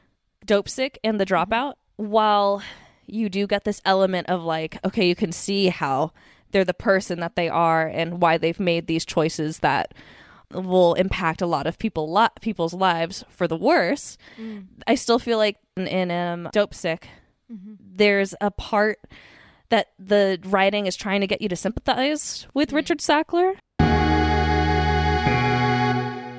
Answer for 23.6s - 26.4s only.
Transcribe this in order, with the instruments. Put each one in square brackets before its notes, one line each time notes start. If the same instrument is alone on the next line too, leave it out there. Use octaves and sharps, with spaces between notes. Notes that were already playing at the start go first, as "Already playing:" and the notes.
[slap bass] D#2 D#3 [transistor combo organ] F#4 G#4
[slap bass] B2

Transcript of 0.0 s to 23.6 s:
dopesick and the mm-hmm. dropout while you do get this element of like okay you can see how they're the person that they are and why they've made these choices that will impact a lot of people li- people's lives for the worse mm. i still feel like in, in um, dopesick mm-hmm. there's a part that the writing is trying to get you to sympathize with mm-hmm. Richard Sackler.